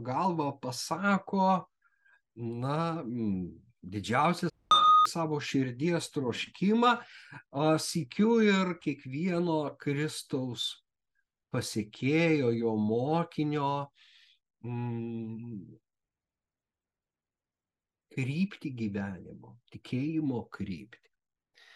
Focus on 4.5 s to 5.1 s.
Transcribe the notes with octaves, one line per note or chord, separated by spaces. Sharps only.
D#6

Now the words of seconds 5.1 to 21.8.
savo širdies troškimą, sikiu ir kiekvieno Kristaus pasiekėjo, jo mokinio mm, krypti gyvenimo, tikėjimo krypti.